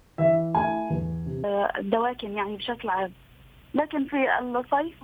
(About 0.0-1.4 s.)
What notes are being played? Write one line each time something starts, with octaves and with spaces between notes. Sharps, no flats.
E3 E5
A3 E4 G#5
E2
C3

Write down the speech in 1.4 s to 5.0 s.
الدواكن يعني بشكل عام لكن في الصيف